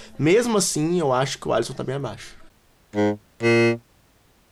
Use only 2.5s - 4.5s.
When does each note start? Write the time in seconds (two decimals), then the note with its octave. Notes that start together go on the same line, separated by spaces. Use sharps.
2.96 G#2
3.42 A#2